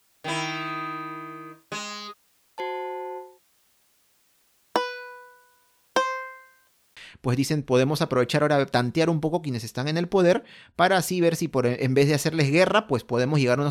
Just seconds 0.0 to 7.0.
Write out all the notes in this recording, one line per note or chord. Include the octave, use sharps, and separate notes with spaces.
D#3 E4
G#3
F#4 C5 A5
B4
C5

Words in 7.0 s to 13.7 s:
pues dicen, podemos aprovechar ahora, tantear un poco quienes están en el poder, para así ver si por, en vez de hacerles guerra, pues podemos llegar a una